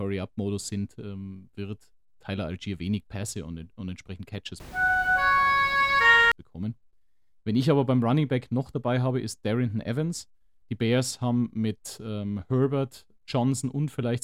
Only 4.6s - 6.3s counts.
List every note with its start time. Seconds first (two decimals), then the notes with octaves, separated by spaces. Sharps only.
4.74 F#5
4.89 F#5
5.03 F#5
5.17 C#5
6.01 A#4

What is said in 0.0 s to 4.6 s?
Hurry-Up-Modus sind, ähm, wird Tyler Algier wenig Pässe und, und entsprechend Catches